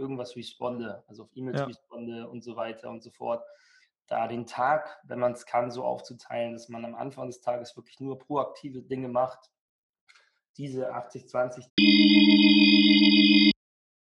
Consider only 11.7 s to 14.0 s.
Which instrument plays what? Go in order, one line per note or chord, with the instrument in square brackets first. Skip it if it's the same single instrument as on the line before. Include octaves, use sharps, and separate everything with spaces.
[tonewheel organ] G#3 D4 D#4